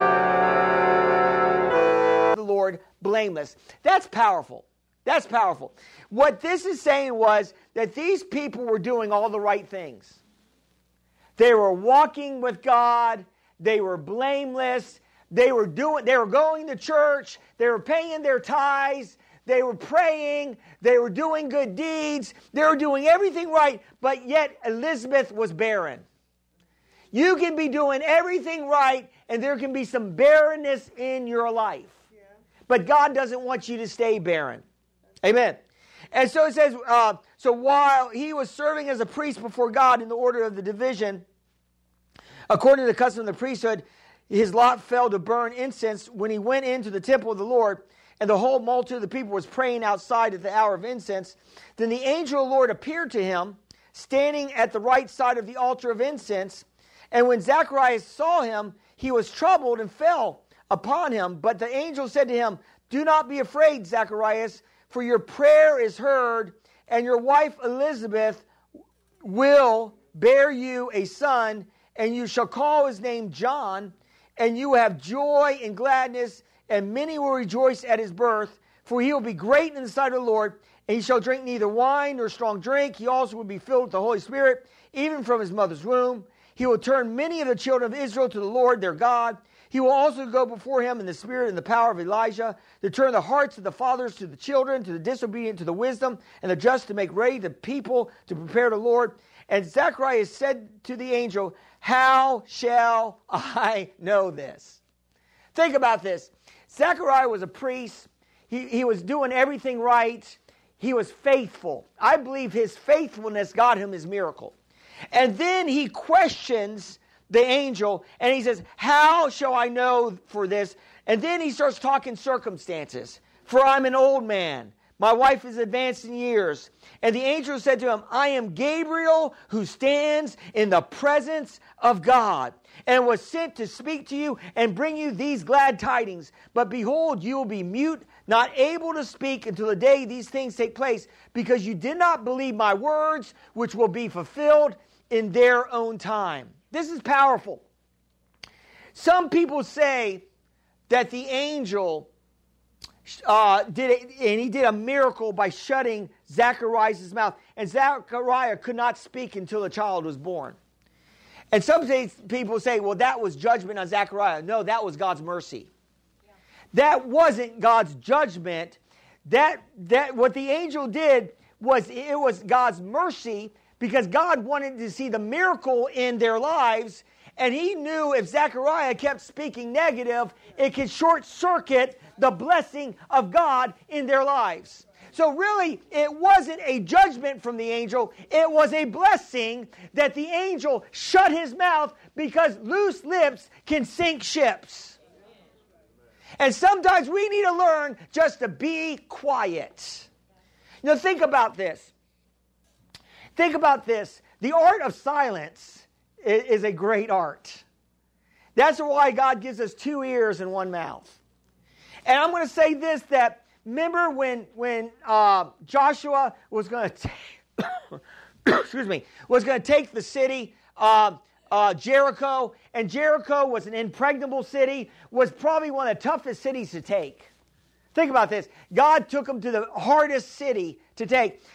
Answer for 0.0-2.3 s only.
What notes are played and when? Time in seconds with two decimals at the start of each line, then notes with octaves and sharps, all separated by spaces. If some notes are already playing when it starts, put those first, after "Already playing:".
Already playing: D2 C3 F#3 G4
0.41 A4
1.70 A2 E3 A3 B4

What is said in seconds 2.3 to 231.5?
the Lord, blameless. That's powerful. That's powerful. What this is saying was that these people were doing all the right things. They were walking with God, they were blameless, they were doing they were going to church, they were paying their tithes, they were praying, they were doing good deeds, they were doing everything right, but yet Elizabeth was barren. You can be doing everything right, and there can be some barrenness in your life. Yeah. But God doesn't want you to stay barren. Amen. And so it says, uh, so while he was serving as a priest before God in the order of the division, according to the custom of the priesthood, his lot fell to burn incense when he went into the temple of the Lord, and the whole multitude of the people was praying outside at the hour of incense. Then the angel of the Lord appeared to him, standing at the right side of the altar of incense. And when Zacharias saw him, he was troubled and fell upon him. But the angel said to him, Do not be afraid, Zacharias, for your prayer is heard, and your wife Elizabeth will bear you a son, and you shall call his name John, and you will have joy and gladness, and many will rejoice at his birth, for he will be great in the sight of the Lord, and he shall drink neither wine nor strong drink. He also will be filled with the Holy Spirit, even from his mother's womb. He will turn many of the children of Israel to the Lord their God. He will also go before him in the spirit and the power of Elijah to turn the hearts of the fathers to the children, to the disobedient to the wisdom, and the just to make ready the people to prepare the Lord. And Zacharias said to the angel, How shall I know this? Think about this. Zechariah was a priest. He, he was doing everything right. He was faithful. I believe his faithfulness got him his miracle. And then he questions the angel and he says, How shall I know for this? And then he starts talking circumstances. For I'm an old man. My wife is advanced in years. And the angel said to him, I am Gabriel who stands in the presence of God and was sent to speak to you and bring you these glad tidings. But behold, you will be mute, not able to speak until the day these things take place, because you did not believe my words, which will be fulfilled in their own time. This is powerful. Some people say that the angel uh, did it, and he did a miracle by shutting Zacharias' mouth, and Zachariah could not speak until the child was born. And some people say, well, that was judgment on Zachariah. No, that was God's mercy. That wasn't God's judgment. That, that what the angel did was it was God's mercy because God wanted to see the miracle in their lives. And he knew if Zechariah kept speaking negative, it could short circuit the blessing of God in their lives. So, really, it wasn't a judgment from the angel, it was a blessing that the angel shut his mouth because loose lips can sink ships. And sometimes we need to learn just to be quiet. Now, think about this. Think about this. The art of silence is a great art. That's why God gives us two ears and one mouth. And I'm going to say this that remember when, when uh, Joshua was going to excuse me, was going to take the city, uh, uh, Jericho, and Jericho was an impregnable city, was probably one of the toughest cities to take. Think about this. God took them to the hardest city to take.